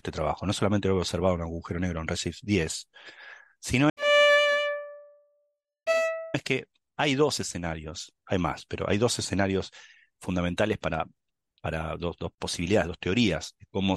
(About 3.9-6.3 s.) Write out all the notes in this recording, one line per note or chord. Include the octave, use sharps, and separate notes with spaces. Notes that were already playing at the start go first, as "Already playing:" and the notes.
D5
E5